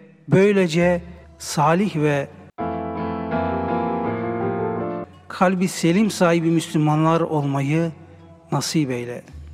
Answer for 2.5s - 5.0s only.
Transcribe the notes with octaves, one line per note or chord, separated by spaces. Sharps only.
F2 E3 A3 E4 F5
F2 E3 A3 E4
F2 E3 A#3 E5
G4
F2 E3 A#3 F4
G4
A2 F3 A#3
F4
A2 F3 A#3 G4
A4
F3 A3 D4 F4 A4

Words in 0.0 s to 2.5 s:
böylece salih ve